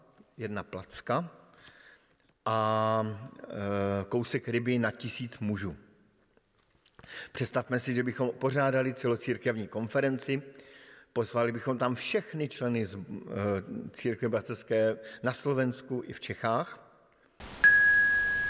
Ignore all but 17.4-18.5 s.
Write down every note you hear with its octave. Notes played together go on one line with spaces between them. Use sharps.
G#6